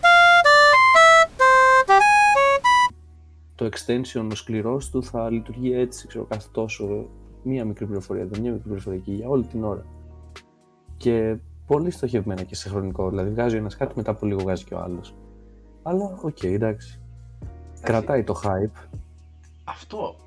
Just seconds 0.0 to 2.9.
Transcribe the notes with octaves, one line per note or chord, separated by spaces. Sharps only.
F5
D5
C6
E5
C5
G4
G#5
C#5
B5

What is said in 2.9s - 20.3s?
το extension, ο σκληρός του θα λειτουργεί έτσι, ξέρω, κάθε τόσο. Μία μικρή πληροφορία, δεν μία μικρή πληροφορία εκεί για όλη την ώρα. Και πολύ στοχευμένα και σε χρονικό. Δηλαδή, βγάζει ο ένας κάτι, μετά από λίγο βγάζει και ο άλλος. Αλλά, οκ, εντάξει. Κρατάει το hype. Αυτό.